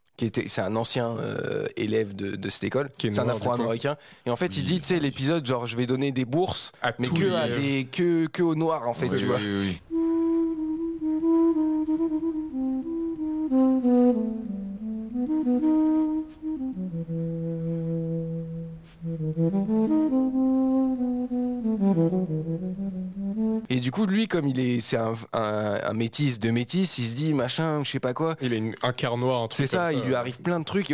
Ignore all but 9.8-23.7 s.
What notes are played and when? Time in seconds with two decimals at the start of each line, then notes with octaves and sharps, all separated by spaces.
9.91 E4
10.56 D#4
10.78 E4
11.00 D#4
11.21 E4
11.54 D#4
11.87 D#4
11.98 E4
12.09 D#4
12.21 E4
12.33 D#4
12.52 C4
12.84 E4
13.17 D#4
13.49 C4
13.81 B3
14.14 A3
14.46 G3
14.79 A3
15.12 B3
15.28 D#4
15.44 B3
15.61 D#4
16.42 D#4
16.58 C4
16.74 F#3
16.91 E3
17.06 E3
19.02 E3
19.18 D#3
19.34 E3
19.51 G3
19.67 A3
19.88 D#4
20.10 C4
20.32 C4
20.97 B3
21.29 B3
21.62 A3
21.79 G3
21.95 E3
22.10 F#3
22.27 D#3
22.44 E3
22.59 F#3
22.76 G3
22.92 F#3
23.14 G3
23.35 A3